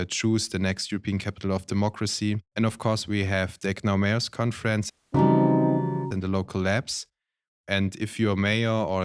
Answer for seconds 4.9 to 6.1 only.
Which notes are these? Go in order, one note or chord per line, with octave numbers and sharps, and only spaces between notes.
C#3 E3 F3 G3 C4 D#4 F#4 A#5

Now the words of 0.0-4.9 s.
choose the next European Capital of Democracy. And of course, we have the Act Now Mayors Conference